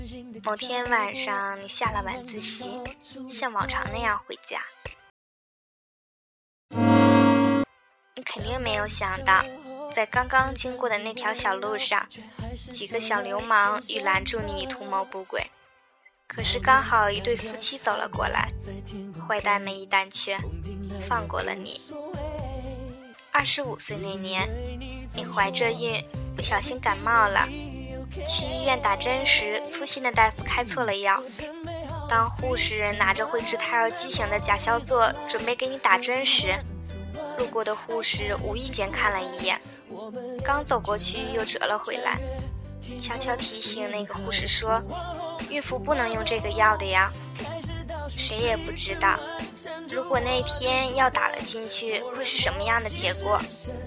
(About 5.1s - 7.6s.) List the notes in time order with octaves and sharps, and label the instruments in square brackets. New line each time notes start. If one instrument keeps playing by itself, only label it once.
[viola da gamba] G#2 A#3 C#4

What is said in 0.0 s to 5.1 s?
某天晚上，你下了晚自习，像往常那样回家。